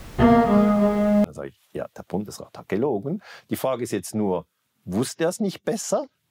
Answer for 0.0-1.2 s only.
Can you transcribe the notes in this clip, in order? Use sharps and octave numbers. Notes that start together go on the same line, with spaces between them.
A#3
G#3
G#3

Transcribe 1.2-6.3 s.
Dann sage ich, ja, der Bundesrat hat gelogen. Die Frage ist jetzt nur, wusste er es nicht besser?